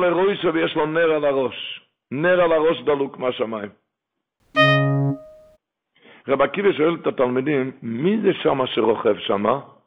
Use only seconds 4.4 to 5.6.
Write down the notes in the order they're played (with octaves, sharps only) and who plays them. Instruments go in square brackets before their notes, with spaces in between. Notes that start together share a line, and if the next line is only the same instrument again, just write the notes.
[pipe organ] C#3 [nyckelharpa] D#5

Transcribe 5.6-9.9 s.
רב עקיבא שואל את התלמידים, מי זה שמה שרוכב שמה?